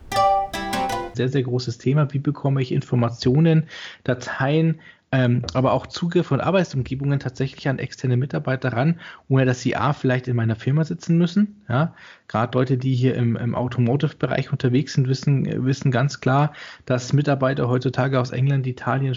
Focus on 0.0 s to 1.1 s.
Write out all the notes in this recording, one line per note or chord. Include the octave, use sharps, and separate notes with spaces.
G4 D5
G3 E4
F#3 G3 C4
F4 B4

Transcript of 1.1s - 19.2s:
sehr, sehr großes Thema. Wie bekomme ich Informationen, Dateien, ähm, aber auch Zugriff und Arbeitsumgebungen tatsächlich an externe Mitarbeiter ran, ohne dass sie A vielleicht in meiner Firma sitzen müssen. Ja, gerade Leute, die hier im, im Automotive-Bereich unterwegs sind, wissen, wissen ganz klar, dass Mitarbeiter heutzutage aus England, Italien,